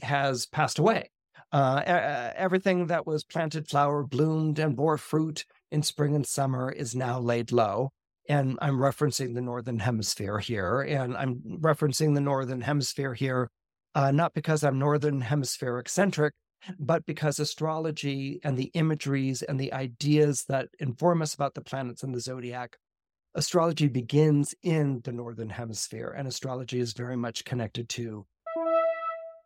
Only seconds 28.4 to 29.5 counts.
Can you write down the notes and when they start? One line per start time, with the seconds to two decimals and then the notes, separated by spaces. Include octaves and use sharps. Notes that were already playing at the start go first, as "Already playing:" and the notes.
28.46 E5
28.56 E4
28.65 E5